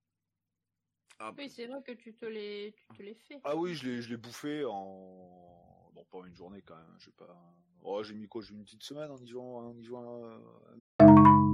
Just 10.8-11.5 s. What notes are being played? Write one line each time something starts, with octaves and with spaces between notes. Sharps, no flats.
F#2 C#3 G#3 D#4 E5
A#5
C#6
B5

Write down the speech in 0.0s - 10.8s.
Ah, oui, c'est vrai que tu te les, tu te les fais. Ah oui, je l'ai, je l'ai bouffé en, bon, pas une journée quand même. J'ai pas. Oh, j'ai mis quoi J'ai une petite semaine en y jouant, en y jouant un,